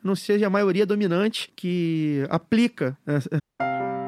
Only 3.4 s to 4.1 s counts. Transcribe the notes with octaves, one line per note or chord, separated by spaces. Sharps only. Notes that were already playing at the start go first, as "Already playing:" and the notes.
C3 F5
G3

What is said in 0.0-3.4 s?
Não seja a maioria dominante que aplica é,